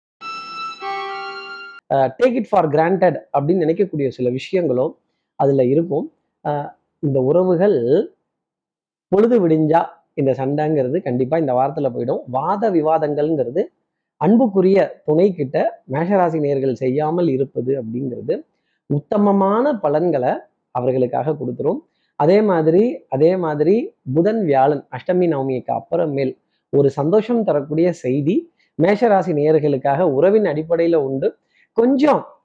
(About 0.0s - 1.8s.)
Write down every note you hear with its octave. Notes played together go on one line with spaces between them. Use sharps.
E6
G4 C#6
F6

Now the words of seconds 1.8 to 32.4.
டேக் இட் ஃபார் கிராண்டட் அப்படின்னு நினைக்கக்கூடிய சில விஷயங்களோ அதில் இருக்கும். இந்த உறவுகள் பொழுது விடிஞ்சா இந்த சண்டைங்கிறது கண்டிப்பா இந்த வாரத்துல போயிடும். வாத விவாதங்கள்ங்கிறது அன்புக்குரிய துணை கிட்ட மேஷராசி நேர்கள் செய்யாமல் இருப்பது அப்படிங்கிறது உத்தமமான பலன்களை அவர்களுக்காக கொடுத்துரும். அதே மாதிரி அதே மாதிரி புதன் வியாழன் அஷ்டமி நவமிக்கு அப்புறமேல் ஒரு சந்தோஷம் தரக்கூடிய செய்தி மேஷராசி நேயர்களுக்காக உறவின் அடிப்படையில உண்டு. கொஞ்சம்